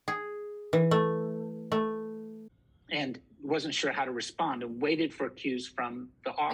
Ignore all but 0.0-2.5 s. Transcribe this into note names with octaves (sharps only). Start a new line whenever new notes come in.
G#4
E3
A3
A3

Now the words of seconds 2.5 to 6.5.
and wasn't sure how to respond and waited for cues from the author.